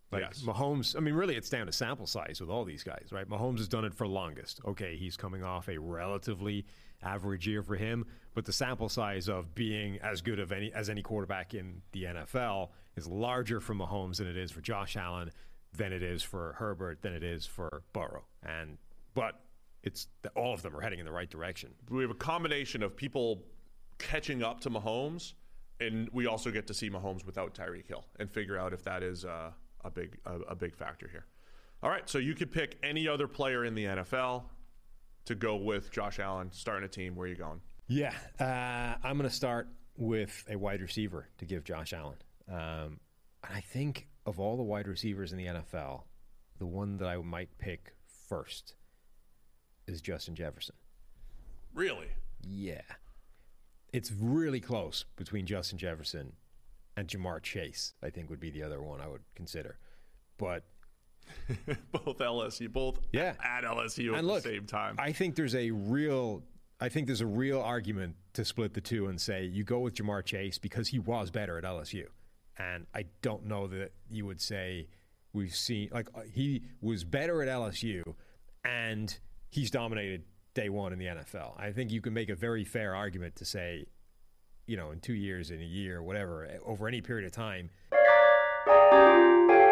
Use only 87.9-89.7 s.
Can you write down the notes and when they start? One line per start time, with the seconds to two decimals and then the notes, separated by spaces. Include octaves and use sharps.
87.92 C#5 D5 F5
88.05 A#5 D6 F#6 G#6 A6 B6
88.67 G#4 D5 F5 G5 G#5 A#5
88.91 C#4 G4 A#5 D6 G6 G#6
89.07 F4
89.49 G4 A4 C#5 F5 G5 G#5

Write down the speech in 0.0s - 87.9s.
Like Yes. Mahomes, I mean, really, it's down to sample size with all these guys, right? Mahomes has done it for longest. Okay, he's coming off a relatively average year for him, but the sample size of being as good of any as any quarterback in the NFL is larger for Mahomes than it is for Josh Allen, than it is for Herbert, than it is for Burrow. And but it's all of them are heading in the right direction. we have a combination of people catching up to Mahomes, and we also get to see Mahomes without Tyreek Hill and figure out if that is uh, a big a, a big factor here. All right, so you could pick any other player in the NFL to go with Josh Allen starting a team. Where are you going? Yeah, uh, I'm going to start with a wide receiver to give Josh Allen. Um, and I think of all the wide receivers in the NFL, the one that I might pick first is Justin Jefferson. Really? Yeah. It's really close between Justin Jefferson and Ja'Marr Chase, I think would be the other one I would consider. But both LSU, both Yeah. at LSU at look, the same time. I think there's a real I think there's a real argument to split the two and say you go with Ja'Marr Chase because he was better at LSU. And I don't know that you would say we've seen like he was better at LSU and he's dominated day one in the NFL. I think you can make a very fair argument to say, you know, in two years, in a year, whatever, over any period of time,